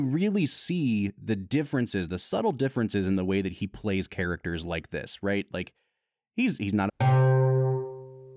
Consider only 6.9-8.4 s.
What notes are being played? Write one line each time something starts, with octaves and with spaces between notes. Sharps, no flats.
C3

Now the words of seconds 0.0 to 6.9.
really see the differences, the subtle differences in the way that he plays characters like this, right? Like he's he's not